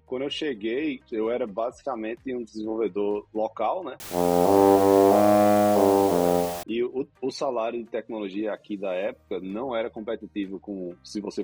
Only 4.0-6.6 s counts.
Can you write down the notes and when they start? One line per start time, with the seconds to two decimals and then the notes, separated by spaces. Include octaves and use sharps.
4.13 F2
4.45 G2
4.79 G2
5.11 G#2
5.76 G2
6.09 F2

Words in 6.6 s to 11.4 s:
E o, o salário de tecnologia aqui da época não era competitivo com, se você